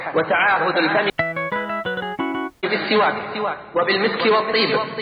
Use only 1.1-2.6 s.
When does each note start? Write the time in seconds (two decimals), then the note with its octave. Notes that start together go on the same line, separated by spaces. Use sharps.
1.19 E3 E5
1.36 C#5
1.52 G#3 E4 B4
1.69 E5
1.85 F#3 B4
1.97 B4
2.02 G#4
2.19 C#4 E4 F#4
2.35 F#4